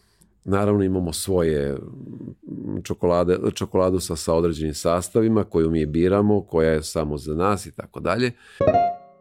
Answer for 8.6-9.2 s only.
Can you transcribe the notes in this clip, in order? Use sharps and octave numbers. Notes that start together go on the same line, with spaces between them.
C#5
D#5
F5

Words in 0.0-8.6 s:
Naravno imamo svoje čokolade, čokoladu sa, sa određenim sastavima koju mi biramo, koja je samo za nas i tako dalje.